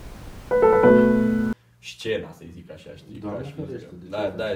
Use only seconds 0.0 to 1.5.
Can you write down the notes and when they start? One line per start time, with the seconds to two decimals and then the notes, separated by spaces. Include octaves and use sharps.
0.51 B4
0.62 A4
0.73 B4
0.83 B2 A3 B4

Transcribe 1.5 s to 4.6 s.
scena, să zic așa, știi? Doamne Ca și ferește, muzică. de ce Da, faci da, asta?